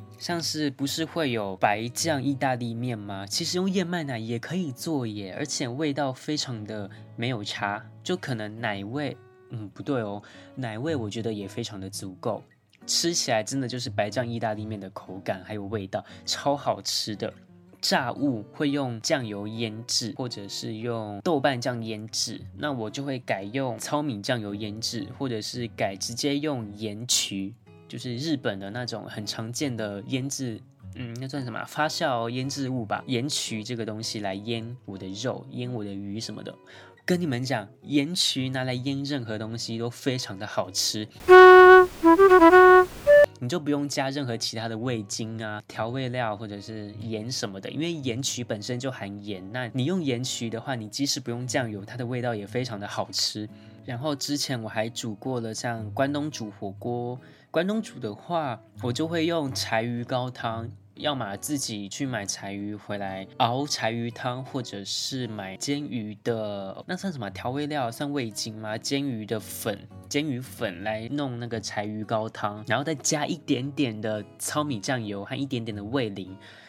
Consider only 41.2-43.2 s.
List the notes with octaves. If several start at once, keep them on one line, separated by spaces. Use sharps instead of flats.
F#4
E4
G4
F#4
E4
F#4
D5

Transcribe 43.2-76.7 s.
你就不用加任何其他的味精啊、调味料或者是盐什么的，因为盐曲本身就含盐。那你用盐曲的话，你即使不用酱油，它的味道也非常的好吃。然后之前我还煮过了像关东煮火锅，关东煮的话，我就会用柴鱼高汤。要么自己去买柴鱼回来熬柴鱼汤，或者是买煎鱼的，那算什么调味料？算味精吗？煎鱼的粉，煎鱼粉来弄那个柴鱼高汤，然后再加一点点的糙米酱油和一点点的味淋，